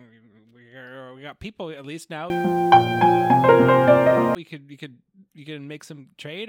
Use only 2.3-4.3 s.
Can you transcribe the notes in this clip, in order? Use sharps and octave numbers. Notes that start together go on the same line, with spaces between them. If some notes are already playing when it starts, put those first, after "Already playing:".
Already playing: F3 G5
F3
A#2 G5
F3 G#5
C3 G#5
C5
A#4
C3
C5
C3 D5
D#5
A#3